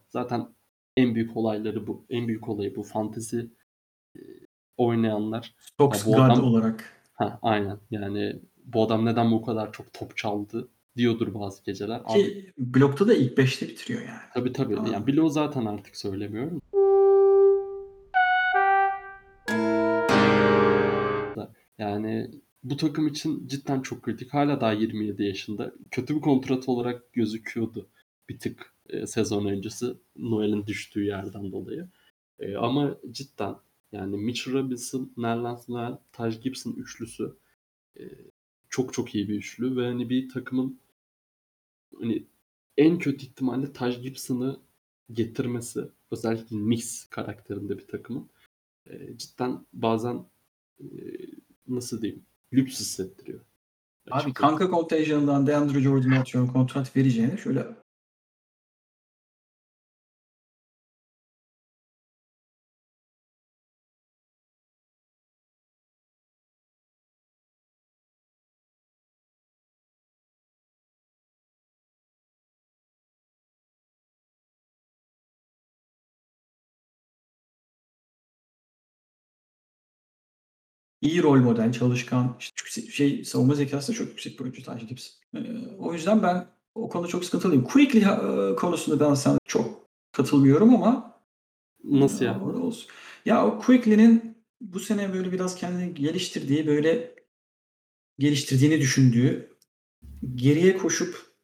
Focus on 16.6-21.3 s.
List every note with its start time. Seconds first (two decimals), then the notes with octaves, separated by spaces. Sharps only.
16.75 G4
18.15 F#5
18.54 G4
19.48 A2 E4 A#4 G#6
20.09 C2 G#2 G#3 C4 D4 G4 G#4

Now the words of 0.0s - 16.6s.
Zaten en büyük olayları bu. En büyük olayı bu. Fantezi e, oynayanlar. Bu guard adam- olarak. Ha aynen. Yani bu adam neden bu kadar çok top çaldı diyordur bazı geceler. Abi Ki blokta da ilk 5'te bitiriyor yani. Tabii tabii. Aa. Yani Bilo zaten artık söylemiyorum